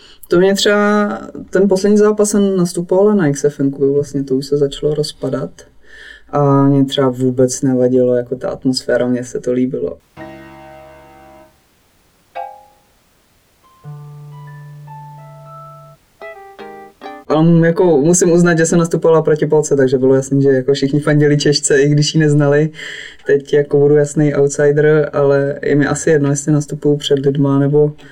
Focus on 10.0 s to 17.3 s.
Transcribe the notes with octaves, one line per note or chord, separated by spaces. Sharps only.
C#2 E4 A#6
C5 D#5 F5 G5 G#5
C6
D3
B5
A6
A5
E5
E6
G#4 E5
G4
D#3 G#3 G4 A#4
C4 D4 G#4 G5